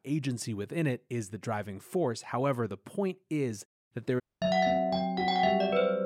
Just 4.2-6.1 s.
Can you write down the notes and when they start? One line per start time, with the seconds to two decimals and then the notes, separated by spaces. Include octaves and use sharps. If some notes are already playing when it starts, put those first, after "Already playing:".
4.42 F#3 E5
4.52 F#5
4.62 C4 E5
4.92 F#3 G5
5.17 F#4 F#5
5.28 G5
5.36 F#5
5.43 G3 E5
5.60 D5
5.69 G3 B4
5.77 C5